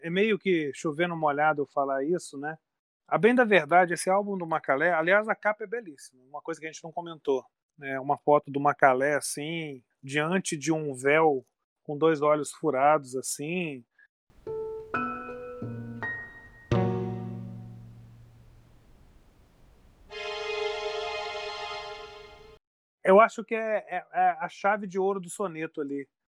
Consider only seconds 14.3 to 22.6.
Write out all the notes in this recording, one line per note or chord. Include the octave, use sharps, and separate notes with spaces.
A4
B3 E6 F#6 D#7
B4
A#2 A#3
A#6
A#2 F#3
G#4 A4 D#5 F5 G#5 C6